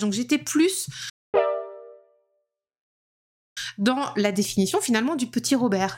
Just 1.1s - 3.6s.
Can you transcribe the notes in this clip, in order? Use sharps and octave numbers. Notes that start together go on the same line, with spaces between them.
G4 A#4 D5 E5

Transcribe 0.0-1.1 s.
Donc j'étais plus